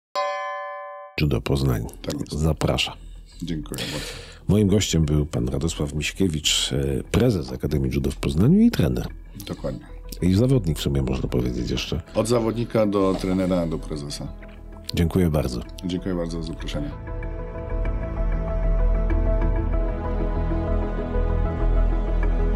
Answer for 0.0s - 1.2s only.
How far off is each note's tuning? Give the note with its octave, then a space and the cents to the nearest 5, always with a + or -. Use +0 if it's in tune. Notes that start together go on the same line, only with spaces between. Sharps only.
D5 -20 G5 -45 C6 -25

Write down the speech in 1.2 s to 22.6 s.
Judo Poznań. Tak jest. Zaprasza. Dziękuję bardzo. Moim gościem był pan Radosław Miśkiewicz, e, prezes Akademii Judo w Poznaniu i trener. Dokładnie. I zawodnik w sumie można powiedzieć jeszcze. Od zawodnika do trenera, do prezesa. Dziękuję bardzo. Dziękuję bardzo za zaproszenie.